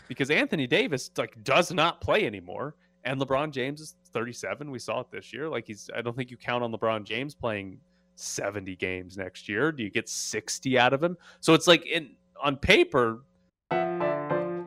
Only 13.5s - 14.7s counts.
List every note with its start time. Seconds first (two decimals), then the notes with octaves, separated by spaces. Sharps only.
13.71 F3 E5 F#5
14.00 D3 D5 E5
14.30 F3 C5 D5